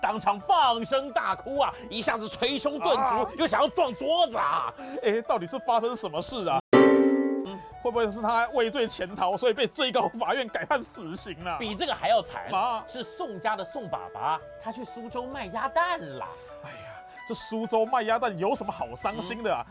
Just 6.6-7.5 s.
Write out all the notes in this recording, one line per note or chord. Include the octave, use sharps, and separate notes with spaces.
C4 C#4 G4 A4 A#4 D5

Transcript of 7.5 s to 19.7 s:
嗯会不会是他畏罪潜逃，所以被最高法院改判死刑了、比这个还要惨啊，是宋家的宋爸爸，他去苏州卖鸭蛋了。哎呀，这苏州卖鸭蛋有什么好伤心的啊？